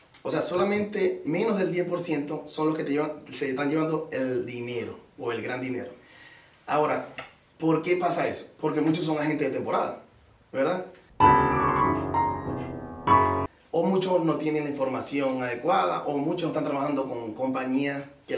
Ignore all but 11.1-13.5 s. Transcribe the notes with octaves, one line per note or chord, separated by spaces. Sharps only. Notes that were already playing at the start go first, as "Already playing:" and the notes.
E1 D2 C#3 A5 B5
D6
C#6
C6
B5 C#6
G#1 F#2 C#3 E3
A#5 C6
F1 E2 C3
F#1 F#2 C#3 B5 C#6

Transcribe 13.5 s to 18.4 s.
O muchos no tienen la información adecuada, o muchos no están trabajando con compañías que